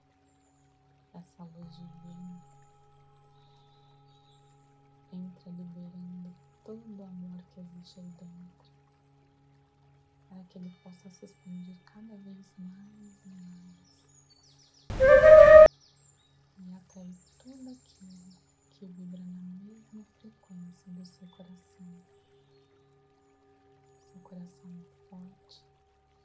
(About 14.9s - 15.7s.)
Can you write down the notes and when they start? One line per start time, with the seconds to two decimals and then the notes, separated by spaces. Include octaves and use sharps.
15.00 C5
15.08 D5
15.22 D#5
15.37 D5
15.47 D#5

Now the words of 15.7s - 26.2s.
e atrair tudo aquilo que vibra na mesma frequência do seu coração. Seu coração é forte,